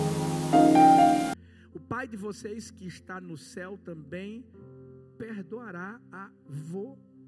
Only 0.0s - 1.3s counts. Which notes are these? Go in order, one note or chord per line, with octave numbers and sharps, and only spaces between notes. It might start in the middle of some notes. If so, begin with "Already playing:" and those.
Already playing: F2 D#3 G#3
C#3 F3 A#3 D#4 F5
G5
F5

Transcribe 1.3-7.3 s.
o Pai de vocês que está no céu também perdoará a vocês